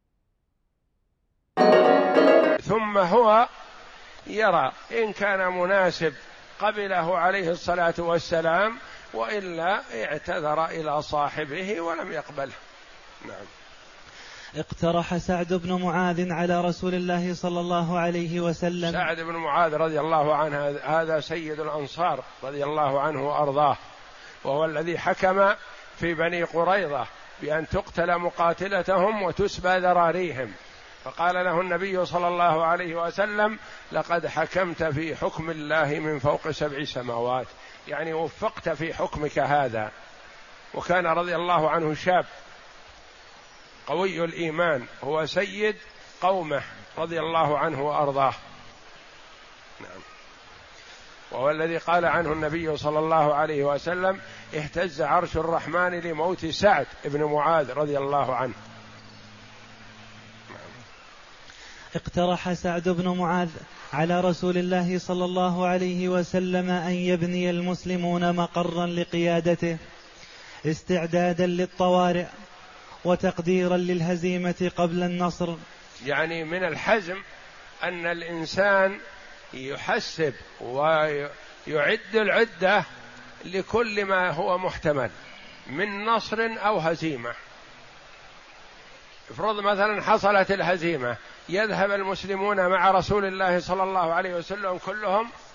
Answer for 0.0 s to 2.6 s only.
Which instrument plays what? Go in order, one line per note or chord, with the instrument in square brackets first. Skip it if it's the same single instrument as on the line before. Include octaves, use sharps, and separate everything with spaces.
[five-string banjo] F#3 G#3 B3 A#4 D#5
F#4 A#4 C#5
C#4 D5
C#4 E4 A#4 D#5
C#5 E5
D#4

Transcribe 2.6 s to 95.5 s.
ثم هو يرى إن كان مناسب قبله عليه الصلاة والسلام وإلا اعتذر إلى صاحبه ولم يقبله. نعم. اقترح سعد بن معاذ على رسول الله صلى الله عليه وسلم. سعد بن معاذ رضي الله عنه هذا سيد الأنصار رضي الله عنه وأرضاه وهو الذي حكم في بني قريظة بأن تقتل مقاتلتهم وتسبى ذراريهم. فقال له النبي صلى الله عليه وسلم لقد حكمت في حكم الله من فوق سبع سماوات. يعني وفقت في حكمك هذا. وكان رضي الله عنه شاب قوي الإيمان هو سيد قومه رضي الله عنه وأرضاه. نعم. وهو الذي قال عنه النبي صلى الله عليه وسلم اهتز عرش الرحمن لموت سعد بن معاذ رضي الله عنه. اقترح سعد بن معاذ على رسول الله صلى الله عليه وسلم أن يبني المسلمون مقرا لقيادته استعدادا للطوارئ وتقديرا للهزيمة قبل النصر. يعني من الحزم أن الإنسان يحسب ويعد العدة لكل ما هو محتمل من نصر أو هزيمة. افرض مثلا حصلت الهزيمة يذهب المسلمون مع رسول الله صلى الله عليه وسلم كلهم